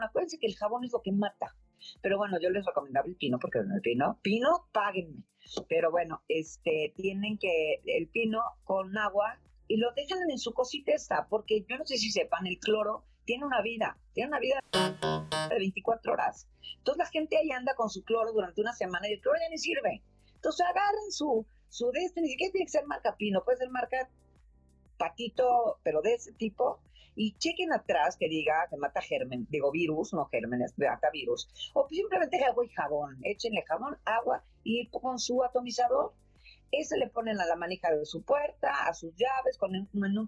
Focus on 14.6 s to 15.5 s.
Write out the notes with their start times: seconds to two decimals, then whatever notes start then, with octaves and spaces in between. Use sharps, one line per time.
14.74 D#3 F#3
15.03 D#2
15.32 D#3